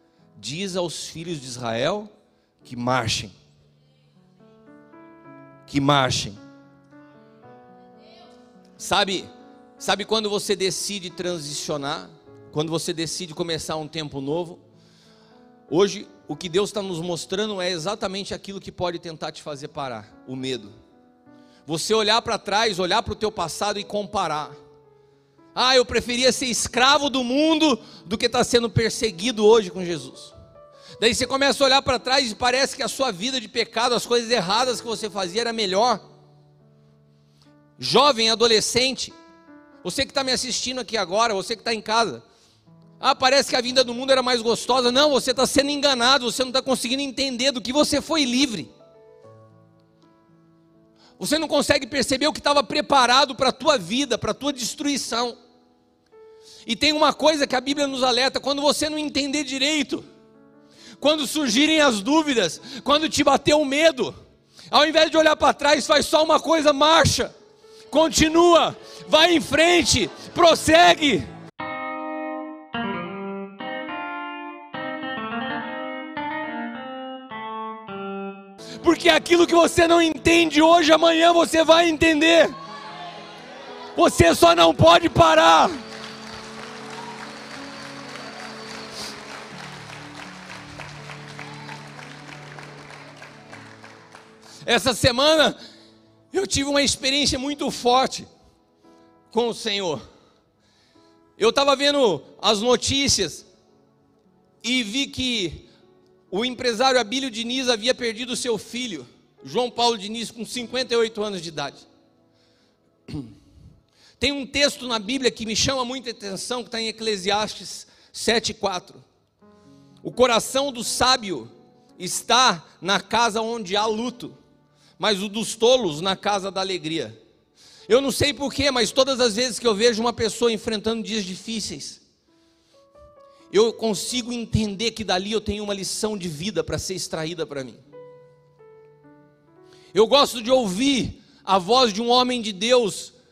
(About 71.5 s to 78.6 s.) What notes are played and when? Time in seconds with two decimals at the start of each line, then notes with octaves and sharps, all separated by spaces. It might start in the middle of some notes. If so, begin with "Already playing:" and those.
71.60 C4 D#4
72.74 A#3
72.84 G3
72.94 F3
73.03 G3
73.60 C4 D#4
73.88 D4 F4
74.74 C4 D#4
75.03 C4
75.17 A3
75.32 A#3
75.41 C4
75.50 A#3 D4
75.60 C4 D#4
76.17 D4
76.31 D#4
76.44 A#3 D4
76.75 C4
77.31 A3
77.88 G3